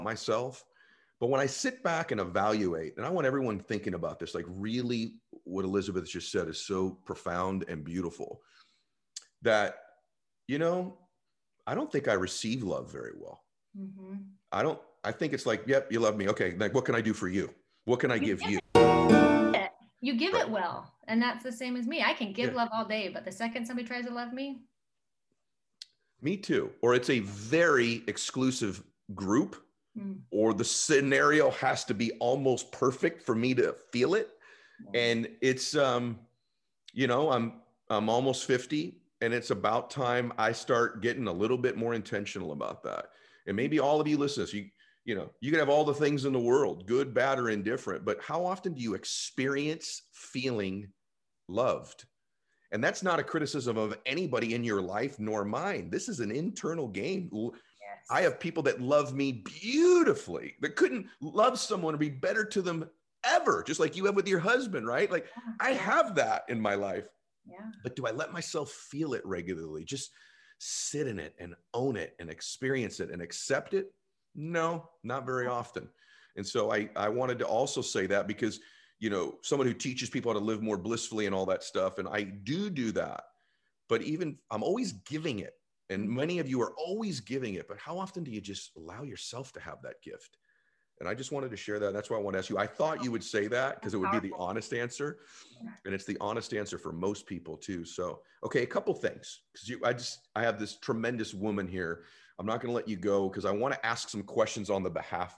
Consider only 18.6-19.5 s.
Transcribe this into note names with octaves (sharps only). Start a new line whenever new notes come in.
E2 F#4 A#4
A3 D4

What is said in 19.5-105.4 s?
It. You give right. it well. And that's the same as me. I can give yeah. love all day, but the second somebody tries to love me, me too. Or it's a very exclusive group, mm. or the scenario has to be almost perfect for me to feel it. And it's um, you know, I'm I'm almost 50, and it's about time I start getting a little bit more intentional about that. And maybe all of you listeners, you you know you can have all the things in the world good bad or indifferent but how often do you experience feeling loved? And that's not a criticism of anybody in your life nor mine. This is an internal game. Yes. i have people that love me beautifully that couldn't love someone or be better to them ever just like you have with your husband right? Like i have that in my life yeah but do i let myself feel it regularly just sit in it and own it and experience it and accept it no, not very often. And so I, I wanted to also say that because, you know, someone who teaches people how to live more blissfully and all that stuff. And I do do that. But even I'm always giving it. And mm-hmm. many of you are always giving it. But how often do you just allow yourself to have that gift? And I just wanted to share that. That's why I want to ask you. I thought you would say that because it would be the honest answer. And it's the honest answer for most people too. So, okay, a couple things. Because you I just I have this tremendous woman here. I'm not going to let you go because I want to ask some questions on the behalf